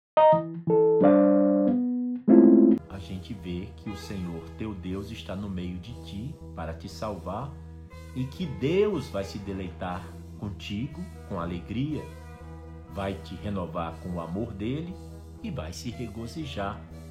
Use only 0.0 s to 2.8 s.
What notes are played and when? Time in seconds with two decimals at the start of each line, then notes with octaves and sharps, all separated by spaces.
0.17 D#5 A#5
0.32 E3
0.67 E3 A4
1.01 G3 D4 C5 D5 F5
1.67 B3
2.28 G#3 A3 C4 C#4 E4 F4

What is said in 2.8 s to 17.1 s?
a gente vê que o Senhor teu Deus está no meio de ti para te salvar e que Deus vai se deleitar contigo com alegria, vai te renovar com o amor dele e vai se regozijar